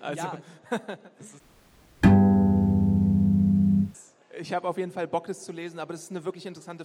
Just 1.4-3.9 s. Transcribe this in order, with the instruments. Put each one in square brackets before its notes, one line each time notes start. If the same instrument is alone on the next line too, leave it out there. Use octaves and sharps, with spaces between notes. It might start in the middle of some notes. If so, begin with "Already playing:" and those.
[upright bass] E2 G2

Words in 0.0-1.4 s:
Also Ja.